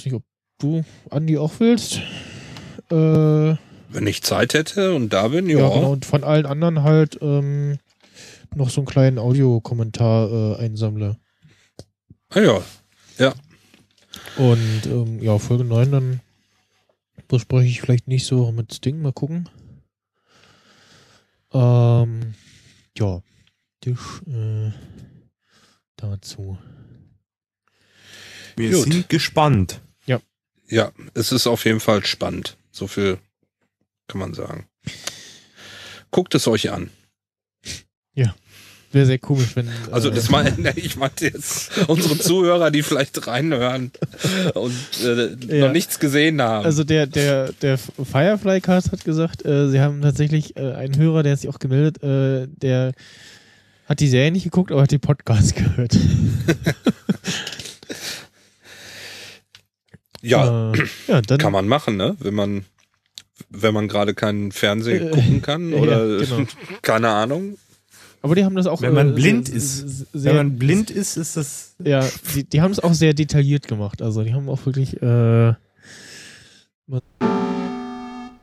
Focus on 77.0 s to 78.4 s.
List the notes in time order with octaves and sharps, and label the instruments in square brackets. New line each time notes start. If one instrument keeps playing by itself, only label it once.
[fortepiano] B2 G3 A3 [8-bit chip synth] F#3 B3 C4
[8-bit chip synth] B3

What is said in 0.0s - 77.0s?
nicht, ob du, Andi, auch willst. Äh, Wenn ich Zeit hätte und da bin, ja. Ja, genau. Und von allen anderen halt ähm, noch so einen kleinen Audiokommentar äh, einsammle. Ah ja, ja. Und ähm, ja, Folge 9 dann bespreche ich vielleicht nicht so mit Sting, mal gucken. Ähm, ja, das, äh, dazu. Wir Gut. sind gespannt. Ja. Ja, es ist auf jeden Fall spannend. So viel kann man sagen. Guckt es euch an. Ja. Wäre sehr komisch, wenn. Also das äh, meine ich meinte jetzt unsere Zuhörer, die vielleicht reinhören und äh, ja. noch nichts gesehen haben. Also der der der Firefly Cast hat gesagt, äh, sie haben tatsächlich äh, einen Hörer, der hat sich auch gemeldet, äh, der hat die Serie nicht geguckt, aber hat die Podcast gehört. ja, äh, ja dann, kann man machen, ne? Wenn man wenn man gerade keinen Fernsehen äh, gucken kann oder ja, genau. keine Ahnung. Aber die haben das auch. Wenn man äh, blind sehr, ist. Sehr, wenn man blind ist, ist das. Ja, die, die haben es auch sehr detailliert gemacht. Also die haben auch wirklich äh, immer